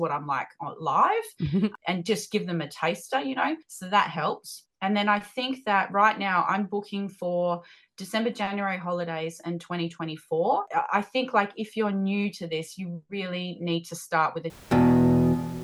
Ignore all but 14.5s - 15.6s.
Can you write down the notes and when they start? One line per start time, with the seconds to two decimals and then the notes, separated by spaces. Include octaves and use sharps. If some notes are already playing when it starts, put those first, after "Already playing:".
14.71 E2 B2